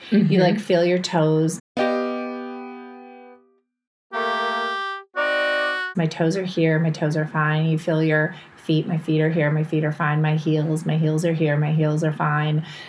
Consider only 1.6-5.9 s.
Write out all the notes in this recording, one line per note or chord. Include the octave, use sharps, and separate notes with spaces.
B3 G4 D#5 F5 G5
A3 A#3 G4
C4 D#4 F#4 D5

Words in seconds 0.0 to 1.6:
Mm-hmm. You like feel your toes.